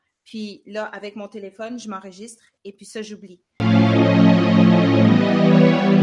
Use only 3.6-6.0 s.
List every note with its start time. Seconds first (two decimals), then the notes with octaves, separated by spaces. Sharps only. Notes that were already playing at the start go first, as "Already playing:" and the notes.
Already playing: A2 F3 A3 C#4 F5
3.87 D#5
4.64 D#5
5.03 E3 G3 B3 D#5
5.41 C#5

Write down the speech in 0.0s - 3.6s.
Puis là, avec mon téléphone, je m'enregistre et puis ça, j'oublie.